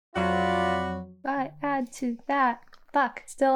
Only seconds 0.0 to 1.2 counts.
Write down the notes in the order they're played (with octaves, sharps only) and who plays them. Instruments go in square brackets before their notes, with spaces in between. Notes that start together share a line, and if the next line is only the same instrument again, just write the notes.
[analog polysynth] F2 F#3 [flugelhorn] F4 [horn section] F#4 D5 B5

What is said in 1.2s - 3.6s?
I add to that? Fuck, still